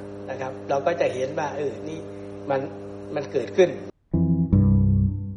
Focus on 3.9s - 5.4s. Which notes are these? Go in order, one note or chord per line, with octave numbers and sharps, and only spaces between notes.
F2 E3
C2 G2